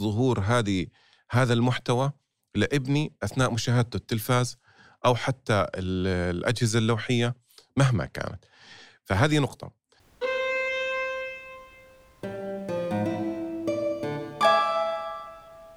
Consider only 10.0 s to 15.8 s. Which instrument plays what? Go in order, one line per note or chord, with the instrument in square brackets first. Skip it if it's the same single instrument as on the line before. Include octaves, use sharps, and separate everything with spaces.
[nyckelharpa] C5
[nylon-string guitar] G3
F3
G#2
E4
D5
D3
[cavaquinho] E5 G#5 D6